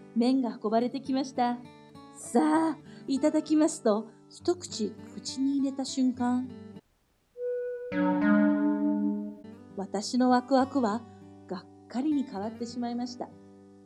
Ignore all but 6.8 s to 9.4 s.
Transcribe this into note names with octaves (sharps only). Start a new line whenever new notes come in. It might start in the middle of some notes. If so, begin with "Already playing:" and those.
B4
F#3 D4
G#3